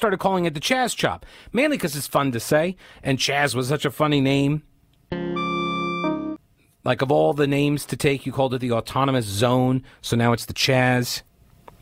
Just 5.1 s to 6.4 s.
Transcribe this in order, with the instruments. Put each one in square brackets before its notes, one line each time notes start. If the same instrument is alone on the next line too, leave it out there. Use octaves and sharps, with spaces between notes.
[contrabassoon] C#2 [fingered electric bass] F3
[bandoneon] D6
[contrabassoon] C#2 [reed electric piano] D#4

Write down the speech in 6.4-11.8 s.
Like of all the names to take, you called it the Autonomous Zone, so now it's the Chaz,